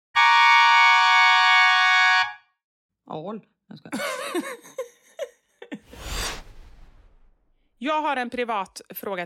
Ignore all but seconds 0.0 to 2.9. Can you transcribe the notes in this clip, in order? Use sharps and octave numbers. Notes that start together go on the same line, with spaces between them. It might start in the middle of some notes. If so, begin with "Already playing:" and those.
F#5 G#5 A#5 C#6 D6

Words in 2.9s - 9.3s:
All. Jag skojar. Jag har en privat fråga